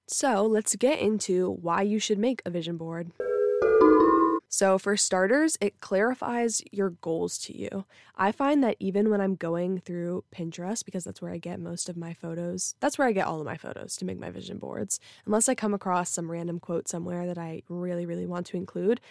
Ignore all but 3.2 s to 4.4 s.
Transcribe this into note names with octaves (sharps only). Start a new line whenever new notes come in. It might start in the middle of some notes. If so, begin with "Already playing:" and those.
Already playing: G#4 B4
F#4 A4
D#4 F#4
E4